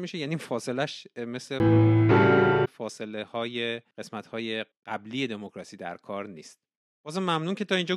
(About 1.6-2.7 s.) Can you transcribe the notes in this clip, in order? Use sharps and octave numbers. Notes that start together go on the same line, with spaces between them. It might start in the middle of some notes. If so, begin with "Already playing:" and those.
Already playing: A2 E3 B3
C#3 G3 C#4 F#4 A4